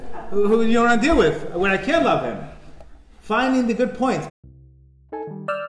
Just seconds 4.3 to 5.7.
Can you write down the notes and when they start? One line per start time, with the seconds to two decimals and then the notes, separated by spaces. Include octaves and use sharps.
4.44 C2
5.12 D#4 A4 G#5
5.27 D#3 G3
5.48 D5 E6 F6 G6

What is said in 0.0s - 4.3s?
who, you don't want to deal with, when I can't love him. Finding the good points.